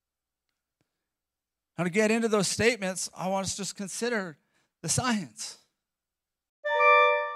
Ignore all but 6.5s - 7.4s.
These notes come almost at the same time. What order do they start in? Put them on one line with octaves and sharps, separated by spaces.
D5 A#5 B4 D6